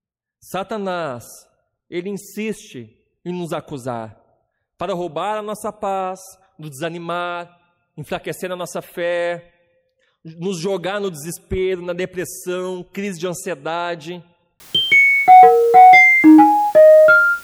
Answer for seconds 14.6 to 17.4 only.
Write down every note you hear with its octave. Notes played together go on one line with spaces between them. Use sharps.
G7
C#7
F#5
A#4
F#5
C7
D#4
G#5
D#5
F6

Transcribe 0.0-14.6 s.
Satanás, ele insiste em nos acusar, para roubar a nossa paz, nos desanimar, enfraquecer a nossa fé, nos jogar no desespero, na depressão, crise de ansiedade,